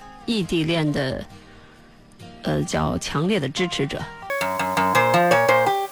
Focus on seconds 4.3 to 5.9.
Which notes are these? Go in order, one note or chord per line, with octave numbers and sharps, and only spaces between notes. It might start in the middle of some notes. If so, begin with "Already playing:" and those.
Already playing: C#5
F#2
F#2
F#2
A#2 C5
F3
A#2 C#5
A#2 C5
G4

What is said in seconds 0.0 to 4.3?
异地恋的，呃，叫强烈的支持者。